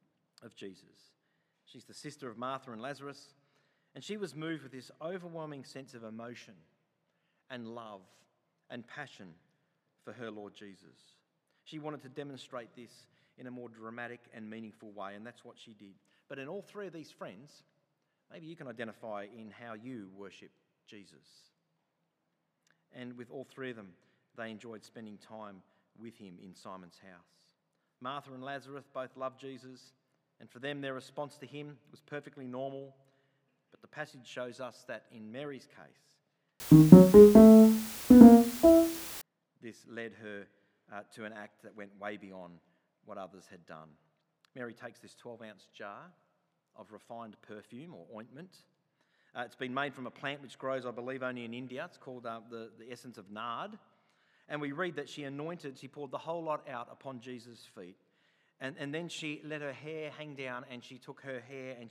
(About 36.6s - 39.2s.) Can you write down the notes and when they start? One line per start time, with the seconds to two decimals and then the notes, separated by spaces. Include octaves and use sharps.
36.71 D#3
36.92 F#3
37.14 G#3
37.35 A3
38.10 B3
38.21 A#3
38.63 E4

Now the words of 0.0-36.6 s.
of Jesus. She's the sister of Martha and Lazarus, and she was moved with this overwhelming sense of emotion and love and passion for her Lord Jesus. She wanted to demonstrate this in a more dramatic and meaningful way, and that's what she did. But in all three of these friends, maybe you can identify in how you worship Jesus. And with all three of them, they enjoyed spending time with him in Simon's house. Martha and Lazarus both loved Jesus, and for them, their response to him was perfectly normal. But the passage shows us that in Mary's case,